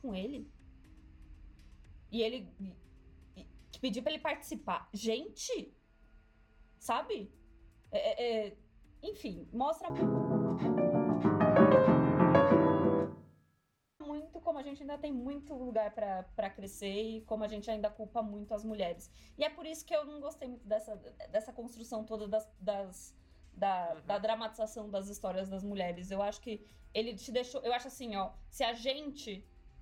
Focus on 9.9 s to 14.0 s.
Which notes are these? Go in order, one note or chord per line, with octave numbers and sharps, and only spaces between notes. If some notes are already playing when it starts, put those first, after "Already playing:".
Already playing: C#2
C3 E3 G#3
C#2
C3 E3 G#3
F2
D3 F#3 A#3
F2 D5
D3 F#3 A#3
A#1
G#2 D#3 G3
A#1 D#5
G#2 D#3 G3 C#5
F#1 C5
F2 C3 D#3
F#1
F2 C3 D#3
G2 C#5
D#3 G3 B3 E4
G2
D#3 G3 B3 E4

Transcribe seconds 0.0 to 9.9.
com ele e ele e, pedir para ele participar. Gente, sabe? É, é, é, enfim, mostra